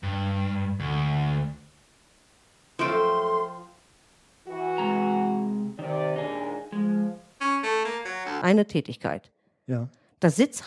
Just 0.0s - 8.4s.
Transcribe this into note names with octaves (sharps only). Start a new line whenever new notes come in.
G2
D2
F#2 F3 A3 G5 C6
E3 F#4
C3 G#3 A#5
C3 D#3 D5
D#2 A#2 D4 D#4 G#4
F3 G#3
C#4
A3
A#3
F#3
D2